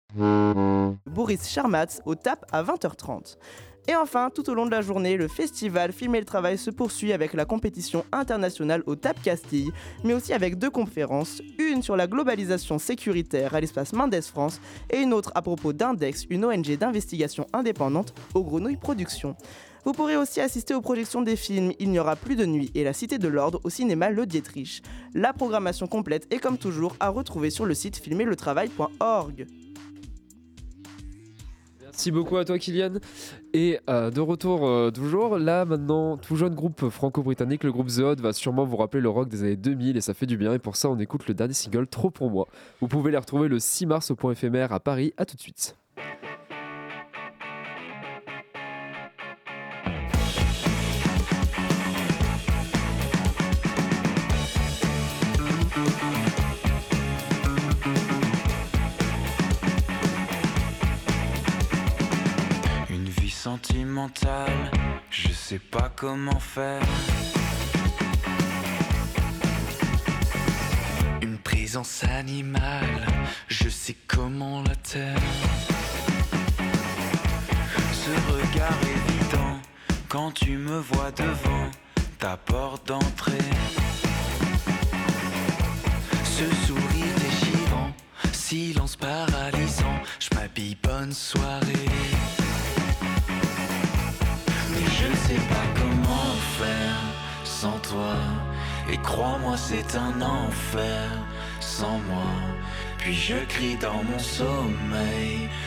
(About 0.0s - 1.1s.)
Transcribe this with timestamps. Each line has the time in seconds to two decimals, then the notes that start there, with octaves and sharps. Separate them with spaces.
0.12 G#2
0.53 G2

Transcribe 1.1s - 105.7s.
Boris Charmatz au TAP à 20h30. Et enfin, tout au long de la journée, le festival Filmer le Travail se poursuit avec la compétition internationale au TAP Castille, mais aussi avec deux conférences, une sur la globalisation sécuritaire à l'espace Mendes France et une autre à propos d'Index, une ONG d'investigation indépendante au Grenouille Productions. Vous pourrez aussi assister aux projections des films Il n'y aura plus de nuit et La Cité de l'Ordre au cinéma Le Dietrich. La programmation complète est comme toujours à retrouver sur le site filmerletravail.org. Merci beaucoup à toi Kylian. Et euh, de retour euh, toujours, là maintenant, tout jeune groupe franco-britannique, le groupe The Hot va sûrement vous rappeler le rock des années 2000 et ça fait du bien. Et pour ça, on écoute le dernier single Trop pour moi. Vous pouvez les retrouver le 6 mars au point éphémère à Paris. À tout de suite. Sentimentale, je sais pas comment faire. Une présence animale, je sais comment la taire. Ce regard évident, quand tu me vois devant ta porte d'entrée. Ce sourire déchirant, silence paralysant, je m'habille bonne soirée. Mais je sais pas comment faire sans toi. Et crois-moi, c'est un enfer sans moi. Puis je crie dans mon sommeil,